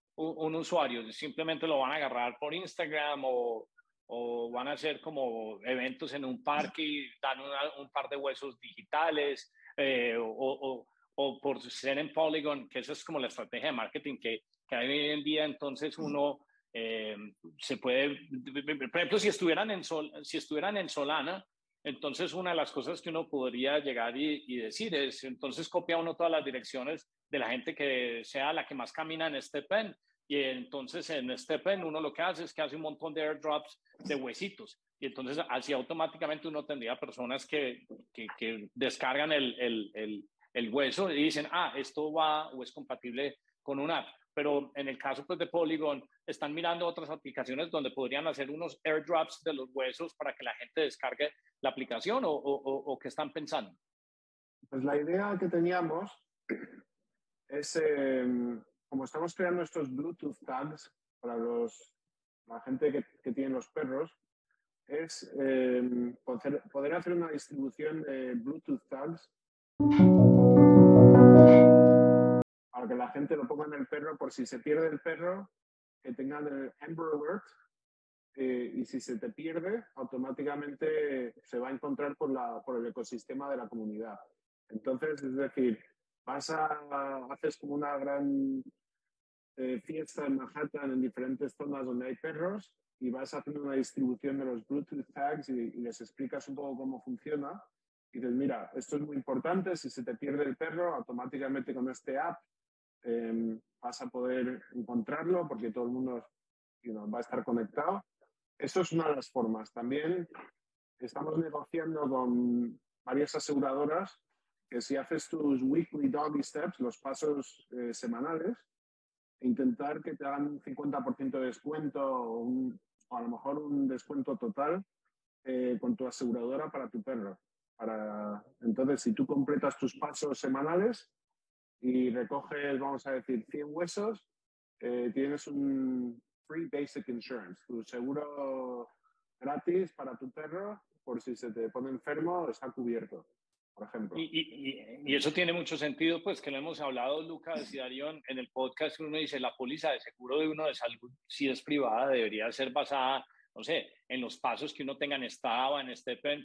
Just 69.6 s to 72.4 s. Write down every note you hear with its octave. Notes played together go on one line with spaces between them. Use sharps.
D4
F#3
B2
B3
D4
F#3
B2
B3
D#4